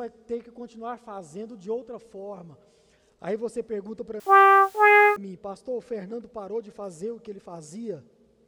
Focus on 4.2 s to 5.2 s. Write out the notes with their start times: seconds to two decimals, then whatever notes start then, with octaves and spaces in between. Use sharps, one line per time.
4.28 G4
4.77 G#4